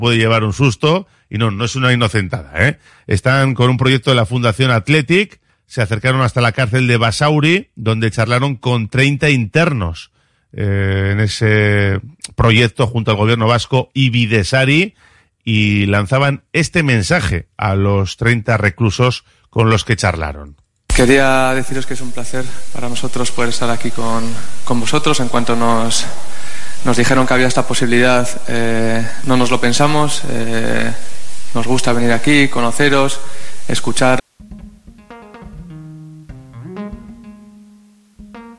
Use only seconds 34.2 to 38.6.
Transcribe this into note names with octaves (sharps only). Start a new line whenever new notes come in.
G#3
G#3
F#3
G#3
A#3
G#3
A#3
G#3
A#3
F#3
G#3
D#3
F3
D#3
C3
A#2
F#3
G#3
A#3
A#3
G#3
G#3
A#3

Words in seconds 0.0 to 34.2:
puede llevar un susto y no, no es una inocentada, ¿eh? Están con un proyecto de la Fundación Athletic, se acercaron hasta la cárcel de Basauri, donde charlaron con 30 internos eh, en ese proyecto junto al gobierno vasco y y lanzaban este mensaje a los 30 reclusos con los que charlaron. Quería deciros que es un placer para nosotros poder estar aquí con, con vosotros. En cuanto nos, nos dijeron que había esta posibilidad, eh, no nos lo pensamos. eh, nos gusta venir aquí, conoceros, escuchar